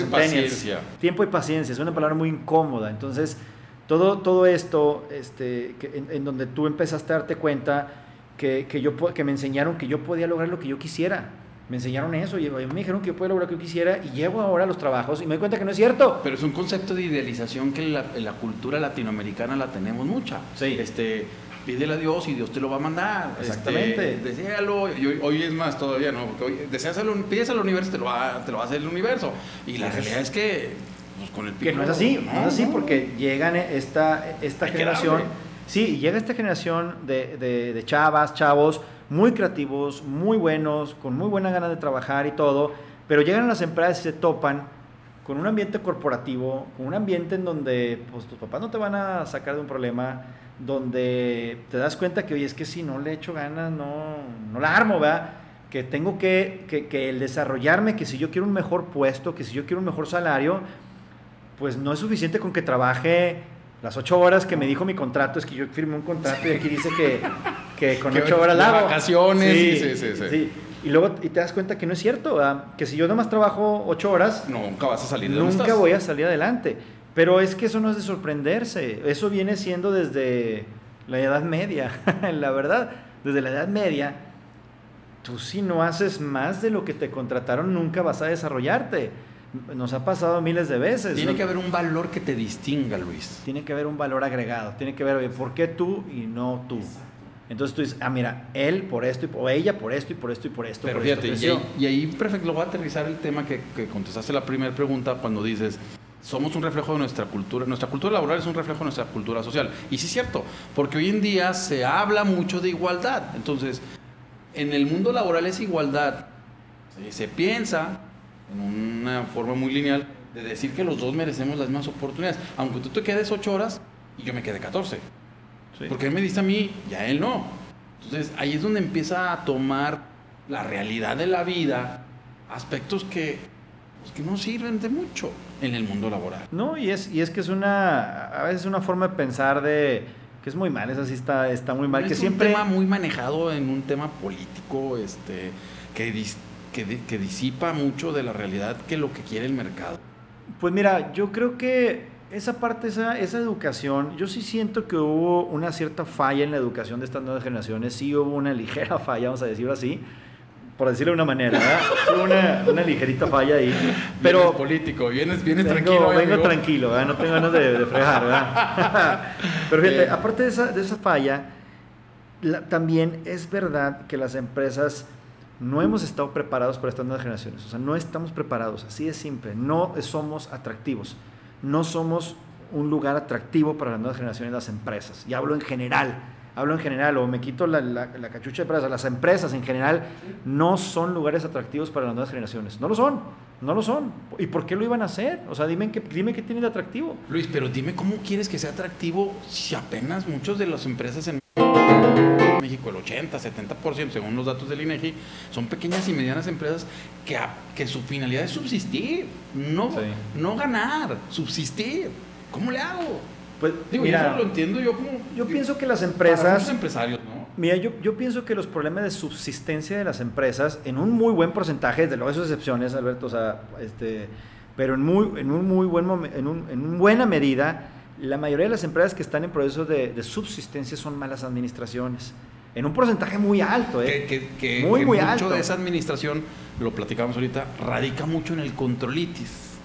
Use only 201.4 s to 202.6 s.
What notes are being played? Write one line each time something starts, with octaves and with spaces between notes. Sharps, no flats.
E3 A#3 C4
A#3 D#4 F4 G#4
A2 C#3 A#3 E4
A#3 B3
C#3 E3 B3
F3 F#3 C4 A4